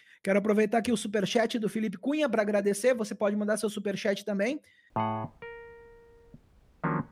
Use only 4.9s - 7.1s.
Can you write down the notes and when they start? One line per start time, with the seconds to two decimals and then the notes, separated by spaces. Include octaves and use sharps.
4.96 A2 G#4 F#5
5.42 A#4
6.84 D#3 F3 F#3 A#3 C#4 D4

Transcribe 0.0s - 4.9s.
Quero aproveitar aqui o superchat do Felipe Cunha para agradecer. Você pode mandar seu superchat também